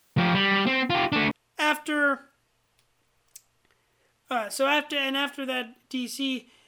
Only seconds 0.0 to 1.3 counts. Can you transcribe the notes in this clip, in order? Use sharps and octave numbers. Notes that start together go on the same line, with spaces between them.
F3 G4
G3
C4
F4 G4
A3 D4